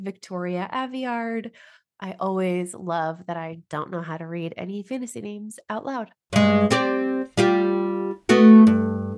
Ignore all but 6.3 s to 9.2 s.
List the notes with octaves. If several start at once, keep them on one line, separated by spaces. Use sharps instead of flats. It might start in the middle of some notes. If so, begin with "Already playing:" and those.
G2 G#3
C4 G4 D5
G3 F4 G4
A3 B3 F#4
G2